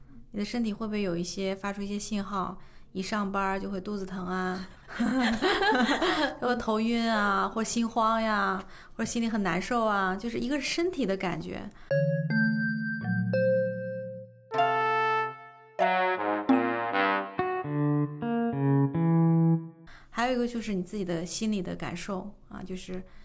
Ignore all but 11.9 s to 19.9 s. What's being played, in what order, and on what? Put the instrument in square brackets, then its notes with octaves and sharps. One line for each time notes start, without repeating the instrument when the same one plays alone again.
[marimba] D3 E3 [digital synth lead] C#5
[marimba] A3 [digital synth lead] G6
[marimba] A#2 F3 F#3
[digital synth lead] C5
[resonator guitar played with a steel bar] C3 F5 [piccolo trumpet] A4
[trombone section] F#3 [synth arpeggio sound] D5 E5 F5
[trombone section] G#2
[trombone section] A#2 [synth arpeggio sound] C4 D#7
[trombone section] G2
[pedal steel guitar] F#4
D3
A#3
C#3
E3